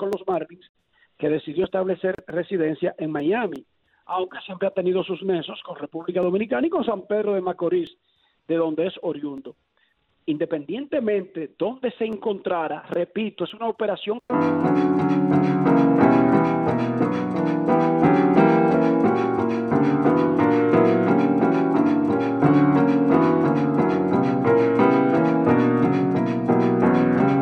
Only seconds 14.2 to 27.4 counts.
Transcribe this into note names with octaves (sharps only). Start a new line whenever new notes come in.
G2 E3 B3
D2 D3 F#3 C#4 F#4
D3 F#3 C#4
D2 C#3 F#3
C#2 C#3 E3 A#3
E2 B2 G3 C#4 E4
E3 G3 B3
B2 A#3 E4 A#4
G2 F#3 B3 F#4
E3 A#3 D4
E3 G3 B3 E4 G4
D2 D3 F#3 C#4 G4
E3 G3 A#3
E3 A#3 C#4 E4
A#2 G3 C#4 F#4
A#2 A#3 E4
D2 C#3 G3 A#3 D4
G2 E3 B3 F#4
A#2 A#3 D4 F#4 A#4
A#2 F#3 B3 E4
D3 G3 A#3 C#4
E3 G3 C#4 F#4
G2 D3 A#3 E4 A#4
A#2 G3 C#4
D2 D3 F#3 C#4 F#4
D3 A#3 C#4
G2 E3 B3 F#4
D2 D3 A#3 C#4
G2 F#3 C#4 E4 A#4
C#2 B2 G3 B3
A#2 A#3 C#4 E4 A#4
C#3 G3 B3 E4
E3 A#3 C#4
B2 A#3 D4 F#4 A#4
D2 C#3 F#3
B2 A#3 E4 A#4
B2 F#3 A#3 E4 G4
E2 B2 F#3 C#4
C#2 C#3 G3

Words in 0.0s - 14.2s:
con los Marlins, que decidió establecer residencia en Miami, aunque siempre ha tenido sus nexos con República Dominicana y con San Pedro de Macorís, de donde es oriundo. Independientemente de donde se encontrara, repito, es una operación